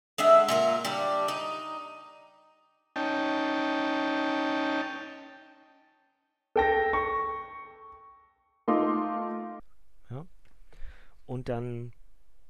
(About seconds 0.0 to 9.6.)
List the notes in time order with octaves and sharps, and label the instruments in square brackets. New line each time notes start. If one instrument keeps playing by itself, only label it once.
[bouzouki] G#3 D4 E5 F#5
A#2 F4 A#4
G3 D4
D#4
[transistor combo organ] C#4 D#4 G5 A5
[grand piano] A4 G5 A#6
C#6
[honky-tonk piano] A3 D#4 F4 C6 D6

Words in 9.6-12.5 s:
Ja. Und dann.